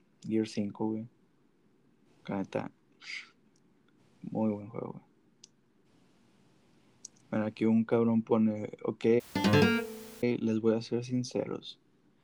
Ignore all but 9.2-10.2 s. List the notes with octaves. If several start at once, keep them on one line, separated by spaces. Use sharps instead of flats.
D4
G#2
D3
A#3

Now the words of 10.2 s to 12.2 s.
les voy a ser sinceros.